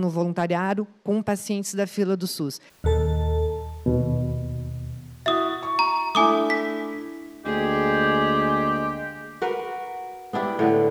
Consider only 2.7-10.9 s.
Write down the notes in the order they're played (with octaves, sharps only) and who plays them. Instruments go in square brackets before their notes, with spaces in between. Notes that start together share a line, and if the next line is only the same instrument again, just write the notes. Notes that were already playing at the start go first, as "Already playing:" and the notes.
[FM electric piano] D#2 A#2 A4 A5
[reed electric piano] D#2 B2
[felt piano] E4 F#4 [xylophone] E5 D#6
[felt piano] C#6
[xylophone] A#5
[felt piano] A3 D4 E4 [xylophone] G#5 D6 D#6
[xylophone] B6
[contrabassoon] D2 [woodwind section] G#3 A#3 G4 [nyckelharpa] G#4
[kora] F#4 A#4 B4
B3 D4 E4 G4
A2 D3 B3